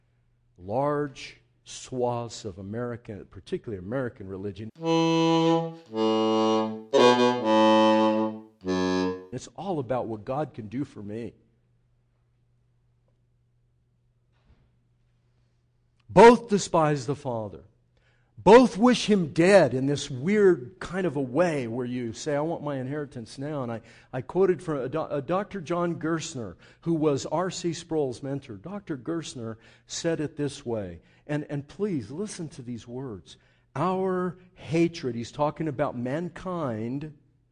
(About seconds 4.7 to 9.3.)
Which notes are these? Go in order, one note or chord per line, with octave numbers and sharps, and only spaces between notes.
E3
A2
C#3
B2
B2
A2
F#2